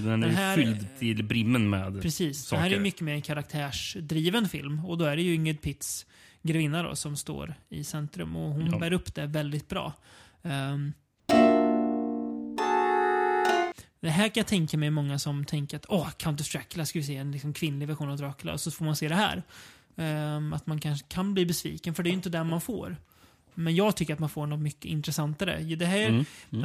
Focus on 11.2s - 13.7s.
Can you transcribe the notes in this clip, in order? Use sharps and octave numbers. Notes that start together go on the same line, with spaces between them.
A#3 D4 F4 F#4 E5
F#4 G#4 A4 A5
F4 F#5